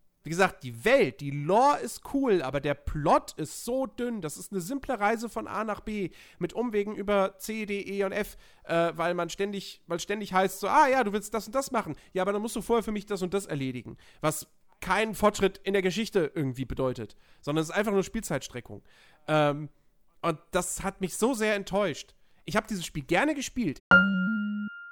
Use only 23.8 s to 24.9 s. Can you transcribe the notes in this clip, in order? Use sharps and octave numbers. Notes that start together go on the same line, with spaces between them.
F#3 F6
G3
F#3
A3
G#3